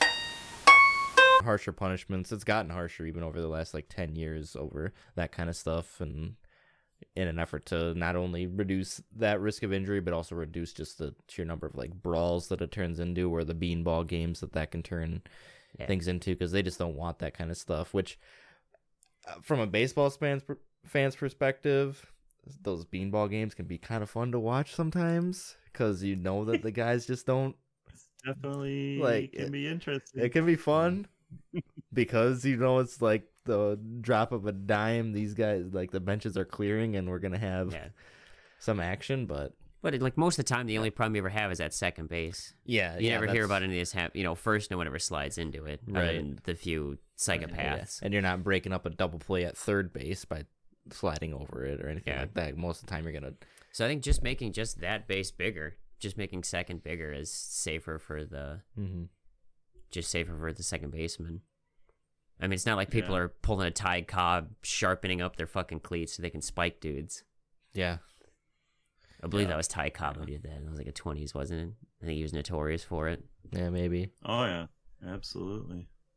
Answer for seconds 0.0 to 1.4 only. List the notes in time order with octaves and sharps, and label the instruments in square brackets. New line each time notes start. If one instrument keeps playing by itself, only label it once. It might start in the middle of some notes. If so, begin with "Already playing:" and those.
[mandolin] A#5
C#6
C5